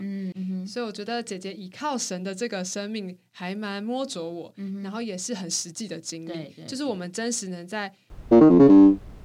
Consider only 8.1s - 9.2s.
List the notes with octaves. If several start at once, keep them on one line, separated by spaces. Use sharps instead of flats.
A#2
D#3
F2
C#3
G2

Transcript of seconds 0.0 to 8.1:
嗯嗯哼，所以我觉得姐姐依靠神的这个生命还蛮摸着我，嗯然后也是很实际的经历，就是我们真实能在